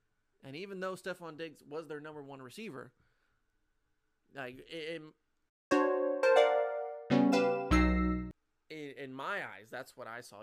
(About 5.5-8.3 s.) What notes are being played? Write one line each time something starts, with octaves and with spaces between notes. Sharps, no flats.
D4 F#4 C5 C#5
A#4 C5 A5
A#4 D5 F5 F#5
C#3 G3 B3 C#4 F#4
G4 B4 F5 E7
B1 F#3 D#4 E6 A#6 C7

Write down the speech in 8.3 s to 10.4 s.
in, in my eyes, that's what I saw.